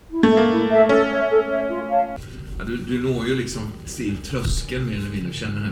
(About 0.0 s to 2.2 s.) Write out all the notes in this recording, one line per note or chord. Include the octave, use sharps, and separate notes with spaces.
E4
A3
A4 E5 A5
A#3
E4
A4 E5 A5
C#4 A4
C#5 E5
A4
C#5 E5
F4
C#5 F5 A5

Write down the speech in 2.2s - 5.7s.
Ja, du, du når ju liksom till tröskeln mer eller mindre och känner den här